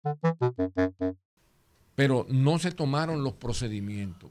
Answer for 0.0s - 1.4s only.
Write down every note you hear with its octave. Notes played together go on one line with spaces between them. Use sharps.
D3
E3
B2
F#2
F#2
F#2